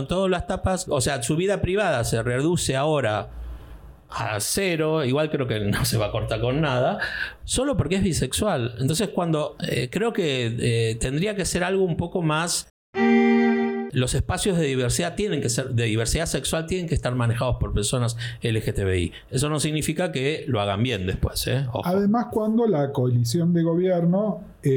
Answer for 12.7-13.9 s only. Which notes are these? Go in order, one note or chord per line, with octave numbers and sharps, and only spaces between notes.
A#3 G4